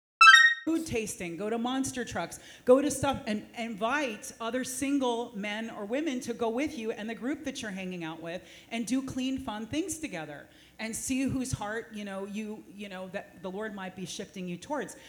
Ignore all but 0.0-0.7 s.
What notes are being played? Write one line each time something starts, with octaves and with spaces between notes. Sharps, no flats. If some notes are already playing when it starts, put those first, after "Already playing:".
E6
G6
A#6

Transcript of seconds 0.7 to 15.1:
food tasting. Go to monster trucks. Go to stuff and invite other single men or women to go with you and the group that you're hanging out with and do clean fun things together and see whose heart you know you you know that the Lord might be shifting you towards.